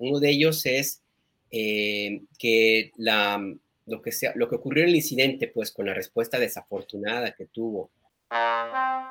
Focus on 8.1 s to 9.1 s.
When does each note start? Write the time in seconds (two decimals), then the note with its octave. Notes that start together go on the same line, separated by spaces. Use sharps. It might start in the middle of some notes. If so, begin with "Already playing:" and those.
8.31 A#2
8.73 C4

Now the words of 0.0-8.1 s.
Uno de ellos es eh, que la, lo, que ocurrió en el incidente, pues con la respuesta desafortunada que tuvo